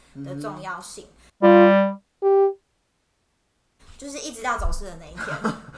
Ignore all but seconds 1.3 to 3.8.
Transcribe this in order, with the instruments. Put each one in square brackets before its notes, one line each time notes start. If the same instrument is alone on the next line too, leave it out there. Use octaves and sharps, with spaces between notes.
[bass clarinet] G3 [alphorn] F4
[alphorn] G4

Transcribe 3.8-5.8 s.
就是一直到走失的那一天，